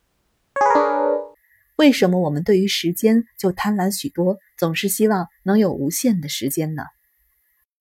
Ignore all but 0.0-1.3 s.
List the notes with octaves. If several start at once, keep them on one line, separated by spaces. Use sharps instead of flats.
D4 G#4 A#4 B4 C#5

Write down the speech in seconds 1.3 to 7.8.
为什么我们对于时间就贪婪许多，总是希望能有无限的时间呢？